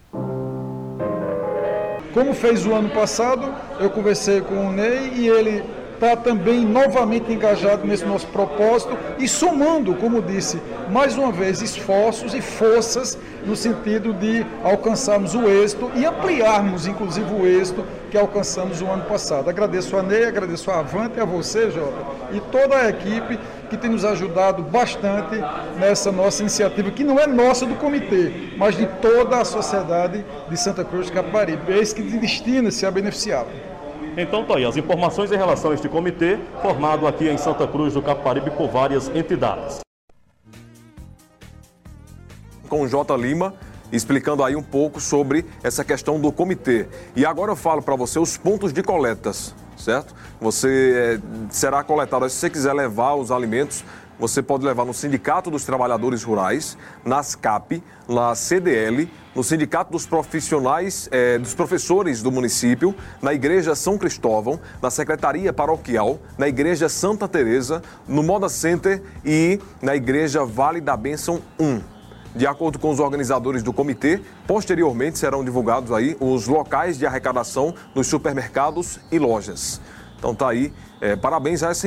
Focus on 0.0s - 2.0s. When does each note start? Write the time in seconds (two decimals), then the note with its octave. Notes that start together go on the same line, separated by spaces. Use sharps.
0.13 C2 C3 G3
0.99 G#2 F3 G#3 C5 D#5
1.21 B4 D5
1.43 G#4 C5
1.56 D5
1.64 C5 D#5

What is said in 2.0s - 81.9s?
Como fez o ano passado, eu conversei com o Ney e ele está também novamente engajado nesse nosso propósito e somando, como disse, mais uma vez, esforços e forças no sentido de alcançarmos o êxito e ampliarmos, inclusive, o êxito que alcançamos o ano passado. Agradeço a Ney, agradeço a Avante, a você, Jota, e toda a equipe que tem nos ajudado bastante nessa nossa iniciativa, que não é nossa do comitê, mas de toda a sociedade de Santa Cruz de Caparibe. É isso que destina-se a beneficiá-lo. Então, tá aí, as informações em relação a este comitê, formado aqui em Santa Cruz do Caparibe por várias entidades. Com o J. Lima, explicando aí um pouco sobre essa questão do comitê. E agora eu falo para você os pontos de coletas, certo? Você é, será coletado, se você quiser levar os alimentos, você pode levar no Sindicato dos Trabalhadores Rurais, na SCAP, na CDL, no Sindicato dos Profissionais, eh, dos Professores do município, na Igreja São Cristóvão, na Secretaria Paroquial, na Igreja Santa Teresa, no Moda Center e na Igreja Vale da Bênção 1. De acordo com os organizadores do comitê, posteriormente serão divulgados aí os locais de arrecadação dos supermercados e lojas. Então tá aí, eh, parabéns a essa